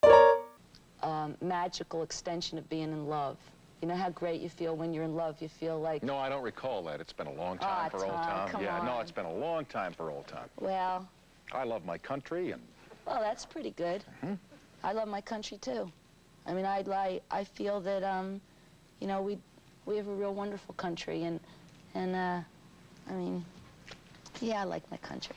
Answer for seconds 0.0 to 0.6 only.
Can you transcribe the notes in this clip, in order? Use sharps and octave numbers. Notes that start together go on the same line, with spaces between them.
A#4 C#5 D5 A#5